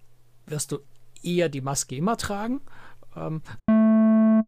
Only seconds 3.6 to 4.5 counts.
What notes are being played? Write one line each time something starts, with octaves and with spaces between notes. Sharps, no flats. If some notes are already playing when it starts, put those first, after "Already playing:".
A3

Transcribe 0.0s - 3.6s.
wirst du eher die Maske immer tragen, ähm,